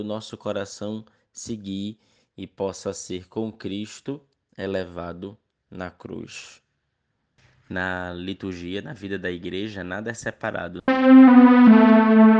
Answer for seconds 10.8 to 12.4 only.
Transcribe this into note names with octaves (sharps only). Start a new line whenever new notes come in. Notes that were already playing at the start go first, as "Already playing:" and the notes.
C4
B3
A3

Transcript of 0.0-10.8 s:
o nosso coração seguir e possa ser com Cristo elevado na cruz. Na liturgia, na vida da igreja, nada é separado,